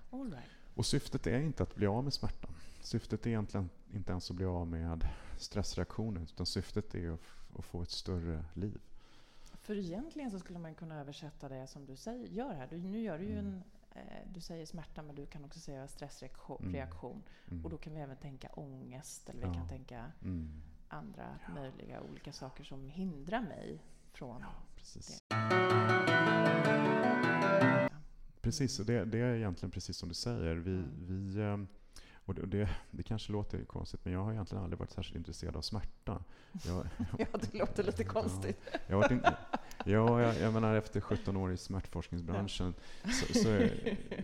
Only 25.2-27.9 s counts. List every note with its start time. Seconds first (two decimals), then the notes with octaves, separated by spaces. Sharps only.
25.31 A2
25.50 F#3
25.70 A2
25.89 F#3
26.07 E3
26.26 A3
26.45 D3
26.65 A3
26.85 F#3
27.03 B3
27.23 E3
27.42 G3
27.61 C3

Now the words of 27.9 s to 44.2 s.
det. Precis, och det, det är egentligen precis som du säger. Vi, Mm. vi, eh, och det, det, det kanske låter konstigt men jag har egentligen aldrig varit särskilt intresserad av smärta. Jag, Ja, det låter lite konstigt. jag, har varit in, ja, jag, jag menar efter 17 år i smärtforskningsbranschen så, så, är,